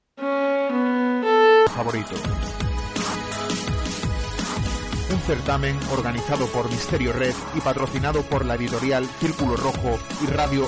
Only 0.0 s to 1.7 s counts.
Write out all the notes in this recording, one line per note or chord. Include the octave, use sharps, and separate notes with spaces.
C#4
B3
A4